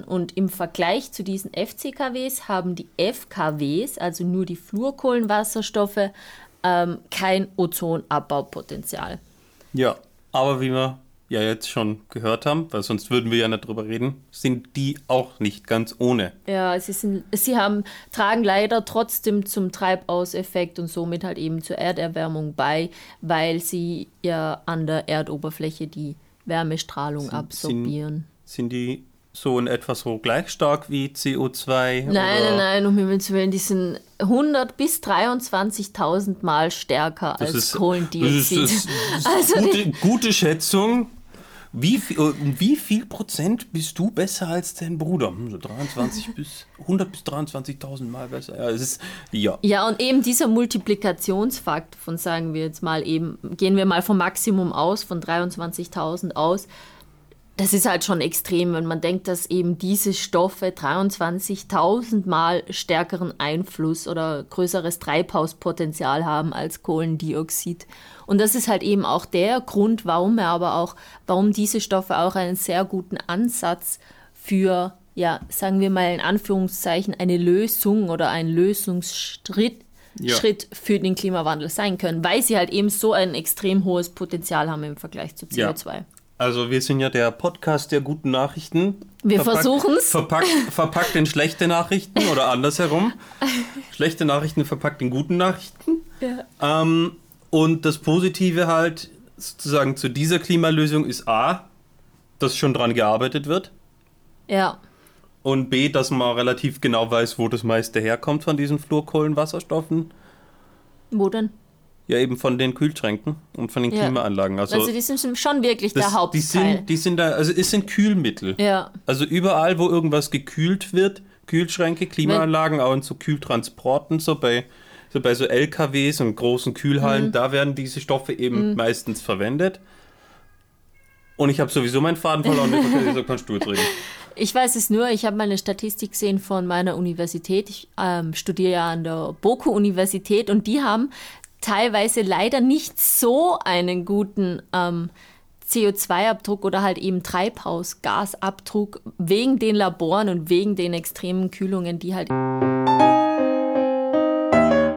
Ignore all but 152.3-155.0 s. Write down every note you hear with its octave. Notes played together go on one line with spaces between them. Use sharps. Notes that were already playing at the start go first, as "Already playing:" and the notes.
Already playing: C3
C3
A5
D#4 G#5
C4
C4
D#4
D#2 E5
C#5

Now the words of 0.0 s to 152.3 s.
Und im Vergleich zu diesen FCKWs haben die FKWs, also nur die Fluorkohlenwasserstoffe, ähm, kein Ozonabbaupotenzial. Ja, aber wie wir ja jetzt schon gehört haben, weil sonst würden wir ja nicht drüber reden, sind die auch nicht ganz ohne. Ja, sie, sind, sie haben, tragen leider trotzdem zum Treibhauseffekt und somit halt eben zur Erderwärmung bei, weil sie ja an der Erdoberfläche die Wärmestrahlung absorbieren. Sind die so in etwa so gleich stark wie CO2? Nein, oder? nein, nein, um Himmels Willen, die sind 100 bis 23.000 Mal stärker als Das ist, Kohlendioxid. Das ist, das ist Also gute, gute Schätzung. Wie viel, um wie viel Prozent bist du besser als dein Bruder? Hm, So 23 bis 100 bis 23.000 Mal besser. Ja, es ist ja. Ja, und eben dieser Multiplikationsfakt von, sagen wir jetzt mal eben, gehen wir mal vom Maximum aus, von 23.000 aus, das ist halt schon extrem, wenn man denkt, dass eben diese Stoffe 23.000 Mal stärkeren Einfluss oder größeres Treibhauspotenzial haben als Kohlendioxid. Und das ist halt eben auch der Grund, warum er aber auch, warum diese Stoffe auch einen sehr guten Ansatz für, ja, sagen wir mal in Anführungszeichen, eine Lösung oder ein Lösungsschritt Ja. Schritt für den Klimawandel sein können, weil sie halt eben so ein extrem hohes Potenzial haben im Vergleich zu Ja. CO2. Also wir sind ja der Podcast der guten Nachrichten. Wir versuchen's. Verpackt, verpackt in schlechte Nachrichten oder andersherum. schlechte Nachrichten verpackt in guten Nachrichten. Ähm, und das Positive halt sozusagen zu dieser Klimalösung ist A, dass schon dran gearbeitet wird. Ja, Und B, dass man relativ genau weiß, wo das meiste herkommt von diesen Fluorkohlenwasserstoffen. wo denn? Ja, eben von den Kühlschränken und von den Ja. Klimaanlagen. Also, Also, die sind schon wirklich das, der Hauptteil. die sind, die sind da, also es sind Kühlmittel. ja, Also überall, wo irgendwas gekühlt wird, Kühlschränke, Klimaanlagen, auch in so Kühltransporten, so bei so, bei so LKWs und großen Kühlhallen, da werden diese Stoffe eben meistens verwendet. Und ich habe sowieso meinen Faden verloren, deshalb kannst du jetzt reden. Ich weiß es nur, ich habe mal eine Statistik gesehen von meiner Universität. Ich ähm, studiere ja an der Boku-Universität und die haben teilweise leider nicht so einen guten ähm, CO2-Abdruck oder halt eben Treibhausgasabdruck wegen den Laboren und wegen den extremen Kühlungen, die halt